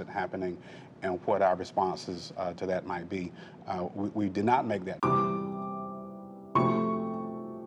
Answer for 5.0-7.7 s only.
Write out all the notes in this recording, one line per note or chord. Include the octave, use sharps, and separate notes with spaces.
C3 E3 G3 D6
C3 F3 A3 C#6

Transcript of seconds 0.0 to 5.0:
it happening, and what our responses uh, to that might be. Uh, we, we did not make that